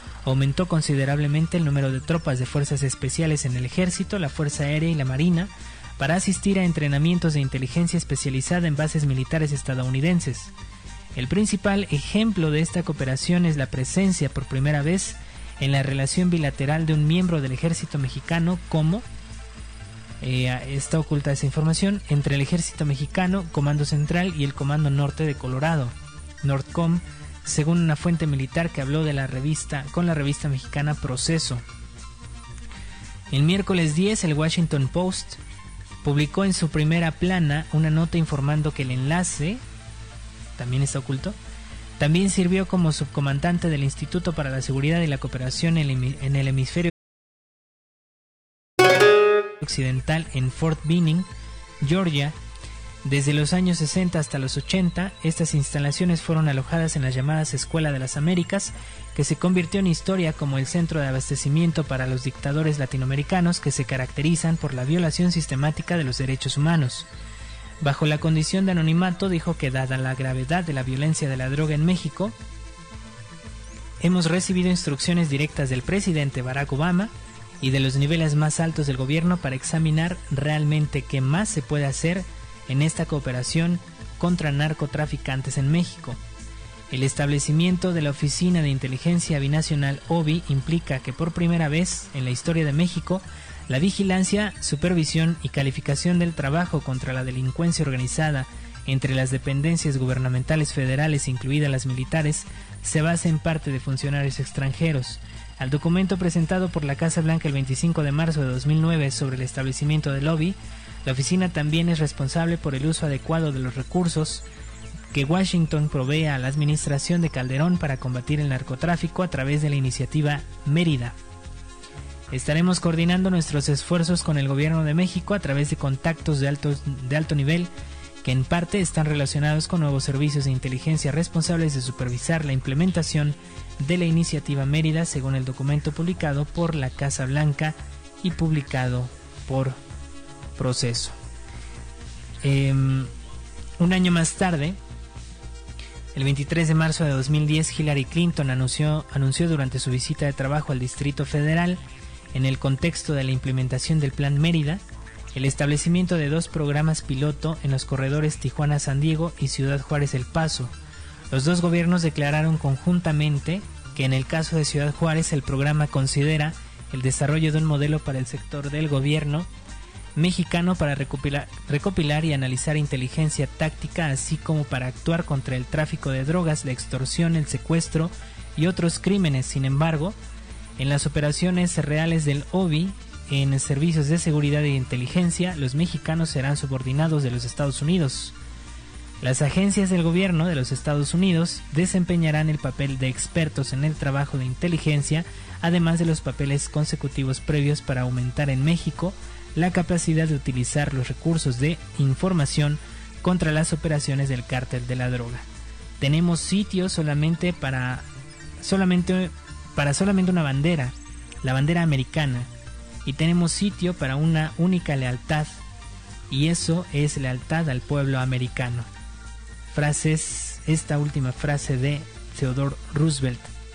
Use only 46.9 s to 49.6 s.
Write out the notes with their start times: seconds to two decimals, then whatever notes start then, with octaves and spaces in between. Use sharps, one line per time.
48.79 F#4
48.84 F#3
48.90 C#4
48.95 F#3
49.00 G#3